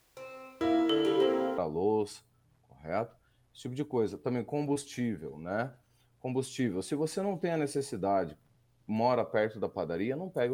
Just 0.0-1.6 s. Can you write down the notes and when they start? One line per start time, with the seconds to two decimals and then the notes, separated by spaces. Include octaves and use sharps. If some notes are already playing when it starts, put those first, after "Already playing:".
0.17 C4
0.61 A#3 E4 A#4
0.89 D3 A4
1.05 G3 G4 F5
1.20 A#3 C4 F5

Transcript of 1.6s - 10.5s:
a louça, correto? Esse tipo de coisa. Também combustível, né? Combustível. Se você não tem a necessidade, mora perto da padaria, não pega